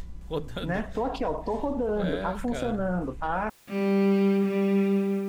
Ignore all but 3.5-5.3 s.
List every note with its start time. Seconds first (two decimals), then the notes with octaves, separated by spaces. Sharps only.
3.68 G3
4.43 G3